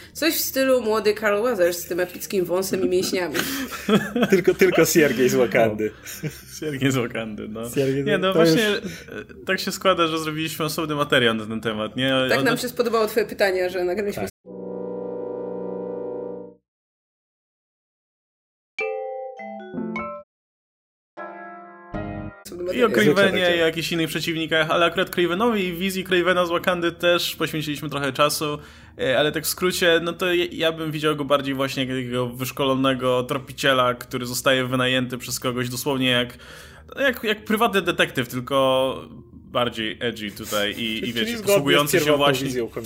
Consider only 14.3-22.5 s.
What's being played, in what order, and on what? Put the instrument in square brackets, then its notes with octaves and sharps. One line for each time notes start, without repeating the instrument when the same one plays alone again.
[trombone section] B1 F#3 D4 G4 A#4 B4
[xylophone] A4 D7 [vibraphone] B4 C5 G5
[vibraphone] G#3 E5 G5
F#4
[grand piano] F3 A3
[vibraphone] D5 [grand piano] C6 E6 [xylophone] C#7
[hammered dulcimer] F3 G3 E4
[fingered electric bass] F#1 G#2 [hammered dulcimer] G3 D#5 F5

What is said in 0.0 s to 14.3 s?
Coś w stylu młody Carl Weathers z tym epickim wąsem i mięśniami. tylko, tylko Siergiej z Wakandy. Siergiej z Wakandy, no. Siergiej, nie, no właśnie już... E, tak się składa, że zrobiliśmy osobny materiał na ten temat, nie? Tak nam się spodobało twoje pytanie, że nagraliśmy tak.